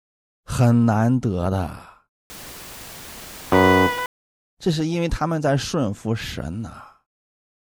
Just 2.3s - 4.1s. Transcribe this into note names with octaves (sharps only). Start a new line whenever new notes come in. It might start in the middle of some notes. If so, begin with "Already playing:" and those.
F#2 B4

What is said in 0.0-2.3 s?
很难得的，